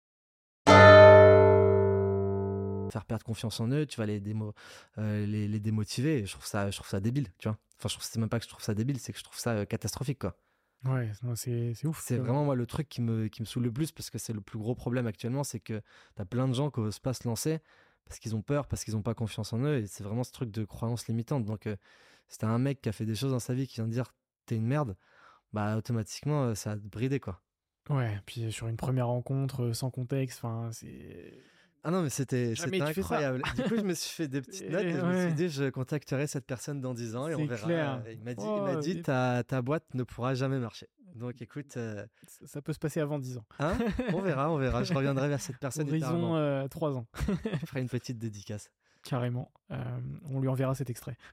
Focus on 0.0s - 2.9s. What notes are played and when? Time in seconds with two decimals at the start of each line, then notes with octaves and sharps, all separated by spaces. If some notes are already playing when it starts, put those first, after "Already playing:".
0.67 G2 A4 D#5